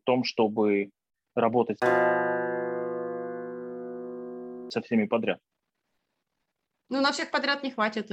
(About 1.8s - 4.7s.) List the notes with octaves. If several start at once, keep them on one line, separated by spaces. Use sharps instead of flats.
B2 F3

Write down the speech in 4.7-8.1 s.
со всеми подряд. Ну, на всех подряд не хватит,